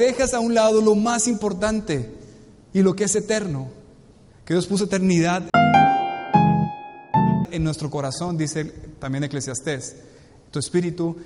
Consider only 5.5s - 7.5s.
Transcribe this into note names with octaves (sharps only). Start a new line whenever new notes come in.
F#2 D#3 G#3 B3 F5
G5
F#2 C#3 E3 G#3 G#5
F2 C3 D#3 F#3 A3 A5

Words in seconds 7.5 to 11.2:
en nuestro corazón, dice también Eclesiastés, tu espíritu